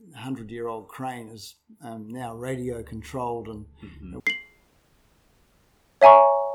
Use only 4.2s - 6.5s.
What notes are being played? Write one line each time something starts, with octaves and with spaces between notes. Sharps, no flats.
C7 F#7
C#5 E5 G#5 A#5 C#6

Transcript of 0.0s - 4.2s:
hundred-year-old crane is um, now radio controlled, and Mm-hmm.